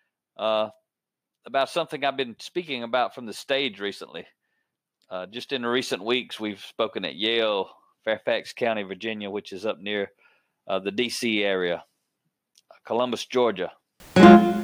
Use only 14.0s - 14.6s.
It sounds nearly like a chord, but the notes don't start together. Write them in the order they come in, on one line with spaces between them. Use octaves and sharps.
F#3 G#3 F4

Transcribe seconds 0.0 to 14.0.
uh, about something I've been speaking about from the stage recently. Uh, just in recent weeks, we've spoken at Yale, Fairfax County, Virginia, which is up near uh, the D.C. area, Columbus, Georgia,